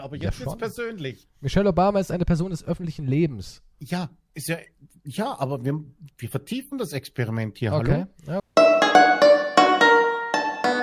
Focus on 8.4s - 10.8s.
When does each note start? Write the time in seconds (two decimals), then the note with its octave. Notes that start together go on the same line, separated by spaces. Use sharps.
8.57 E5
8.82 G#4
8.95 F#5
9.22 D5
9.57 F#4
9.81 A#4
10.34 A5
10.64 B3